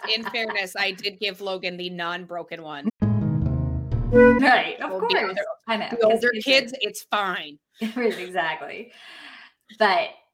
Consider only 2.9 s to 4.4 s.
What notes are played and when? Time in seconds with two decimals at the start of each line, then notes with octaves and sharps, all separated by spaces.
3.02 A2 G#3
3.21 B2 D#3
3.41 D#2 C3
3.91 D1 A#2
4.13 A#3 C#4 B4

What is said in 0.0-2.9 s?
In fairness, I did give Logan the non-broken one.